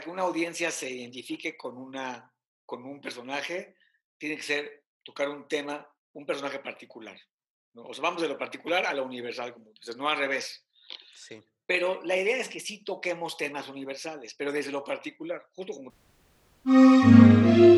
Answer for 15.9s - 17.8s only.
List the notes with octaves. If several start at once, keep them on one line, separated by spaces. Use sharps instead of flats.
C4 C#6 D#6 A#6
G#2 A#3
F4 E5